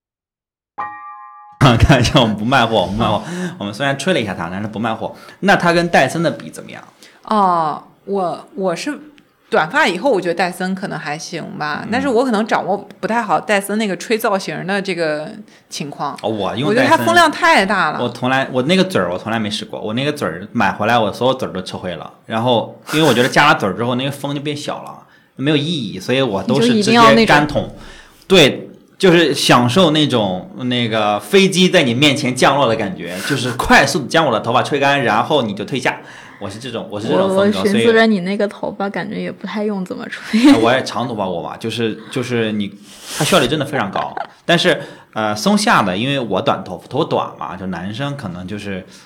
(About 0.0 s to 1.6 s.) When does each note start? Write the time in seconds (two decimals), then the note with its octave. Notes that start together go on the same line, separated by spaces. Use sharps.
0.78 G#5 C6 D6 A#6